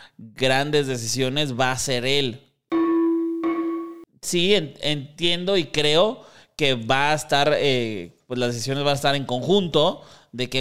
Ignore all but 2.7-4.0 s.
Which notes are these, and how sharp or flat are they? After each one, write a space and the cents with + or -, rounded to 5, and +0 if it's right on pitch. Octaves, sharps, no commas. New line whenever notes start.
E4 +15
E4 +25